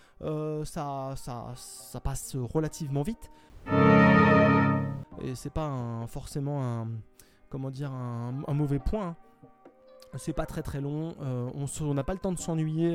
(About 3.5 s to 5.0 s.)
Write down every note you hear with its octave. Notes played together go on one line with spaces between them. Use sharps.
F2 G#2 C#3 A4 A#4 D#5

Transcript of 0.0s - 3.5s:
Euh, ça, passe relativement vite.